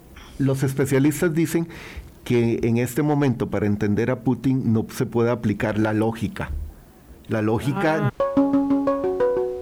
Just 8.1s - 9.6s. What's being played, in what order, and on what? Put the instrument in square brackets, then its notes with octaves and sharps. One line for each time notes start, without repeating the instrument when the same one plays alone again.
[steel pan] C#5
C#4
C#4
C#4
C#5
F#4
B4
F#4